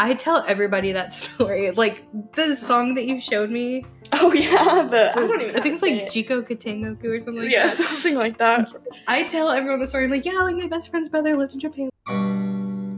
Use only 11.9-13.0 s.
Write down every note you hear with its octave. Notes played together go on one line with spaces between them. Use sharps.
G2 B2 B5 C#6 D6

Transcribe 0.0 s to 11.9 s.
I tell everybody that story. Like the song that you showed me. Oh yeah, the I don't even. I think it's like say Jiko Katengoku or something like yeah, that. something like that. I tell everyone the story. I'm like, yeah, like my best friend's brother lived in Japan.